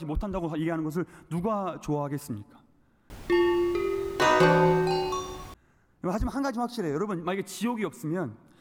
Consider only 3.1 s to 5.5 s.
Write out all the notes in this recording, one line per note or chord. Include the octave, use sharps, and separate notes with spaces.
F4 A5
G4
B3 D#4 F#4 B4 C6 D6 D#6
E3 D4 F#4 C5
G5 A5
C#6